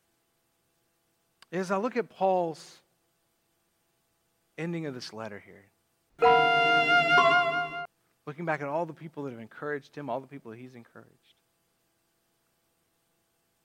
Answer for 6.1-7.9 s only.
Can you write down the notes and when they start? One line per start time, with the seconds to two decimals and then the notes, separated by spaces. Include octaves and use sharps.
6.22 A#4 F5 F#5 B5
7.18 G4 C6 C#6